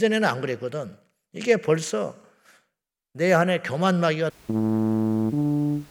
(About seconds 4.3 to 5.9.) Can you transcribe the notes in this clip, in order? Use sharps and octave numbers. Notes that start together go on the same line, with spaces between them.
A2
D3